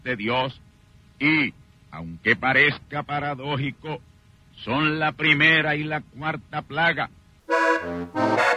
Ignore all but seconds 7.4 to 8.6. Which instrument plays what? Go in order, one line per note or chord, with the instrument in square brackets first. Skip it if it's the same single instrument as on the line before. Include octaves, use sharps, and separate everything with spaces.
[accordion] E4 B4 C#5
F2
A2 C3 C4 D#4
B4 C#5 D#5 F5 F#5 A5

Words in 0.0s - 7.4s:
de Dios. Y, aunque parezca paradójico, son la primera y la cuarta plaga